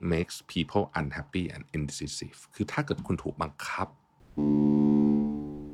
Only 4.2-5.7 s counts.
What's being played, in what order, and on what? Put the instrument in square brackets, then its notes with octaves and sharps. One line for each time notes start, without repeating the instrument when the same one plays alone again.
[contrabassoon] D2